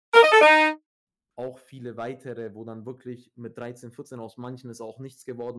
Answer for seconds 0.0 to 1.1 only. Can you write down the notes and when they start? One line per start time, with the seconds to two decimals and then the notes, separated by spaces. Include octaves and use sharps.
0.13 A#4
0.23 D#5
0.32 A4
0.41 D#4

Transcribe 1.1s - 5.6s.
auch viele weitere, wo dann wirklich mit 13, 14 aus manchen ist auch nichts geworden,